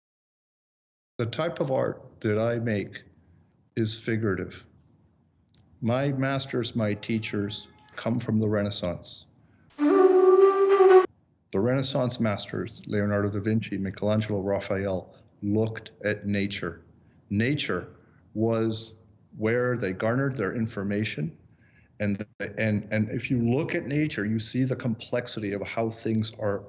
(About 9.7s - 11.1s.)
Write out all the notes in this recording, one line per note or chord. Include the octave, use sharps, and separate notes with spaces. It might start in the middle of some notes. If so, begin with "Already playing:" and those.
D4
G4
F#4
G4
G4
G4
F#4
F#4